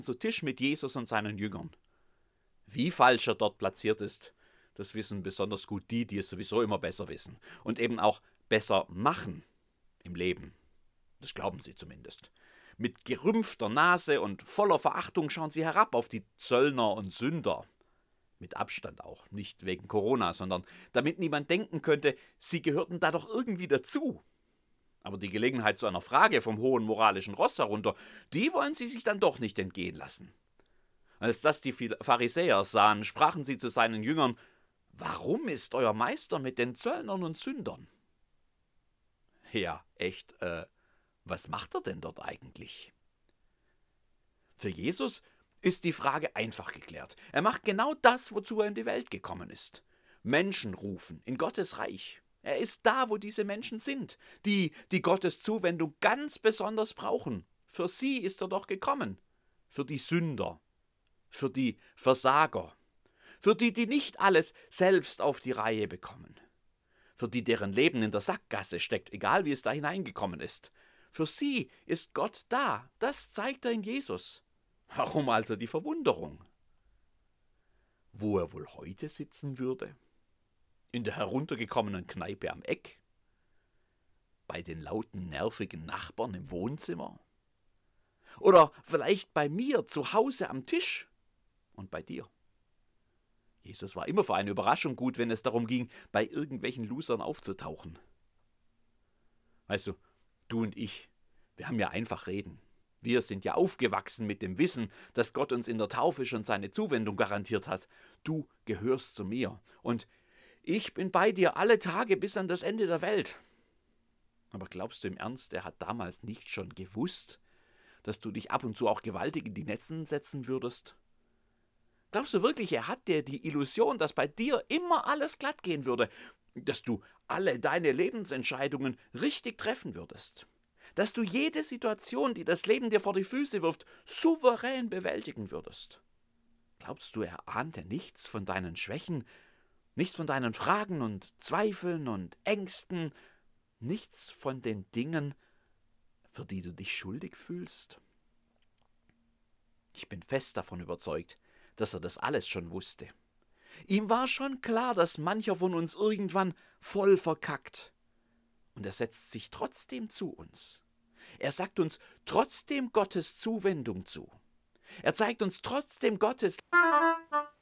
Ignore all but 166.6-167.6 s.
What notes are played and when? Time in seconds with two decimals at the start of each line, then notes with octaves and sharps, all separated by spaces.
166.73 F4
166.82 E4
166.91 D4
167.00 E4
167.33 D4